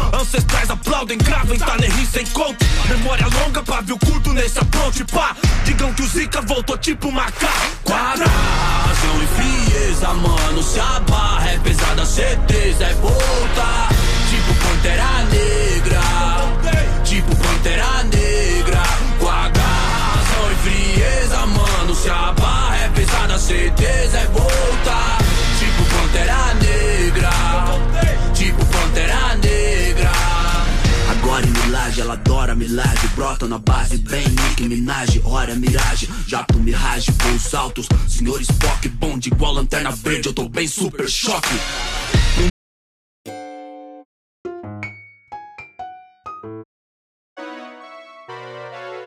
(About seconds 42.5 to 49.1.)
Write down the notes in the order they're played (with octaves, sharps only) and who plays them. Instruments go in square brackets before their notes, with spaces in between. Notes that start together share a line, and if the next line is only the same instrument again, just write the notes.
[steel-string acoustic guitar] D4 A4 C5 F#5
[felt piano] F4
G#2
C#7
G#5
D7
F#5
D#6
A2
[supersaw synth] B3 D#4 E4 B4 C#5 F#5
E5 C#6
B2 F#4 A#4 C5 D5 B5
F#4 A4 B4 C#5 F5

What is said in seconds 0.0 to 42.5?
Ancestrais aplaudem, gravem, tá nem sem coach Memória longa, pavio curto nesse approach, pá Digam que o Zika voltou tipo macaco Quadra, razão e frieza, mano. Se a barra é pesada, certeza é voltar. Tipo Pantera Negra. Milagre Brota na base, bem Nick Minaj Hora miragem, já pro mirage Voos altos, senhor Spock Bonde igual lanterna verde, eu tô bem super choque. Um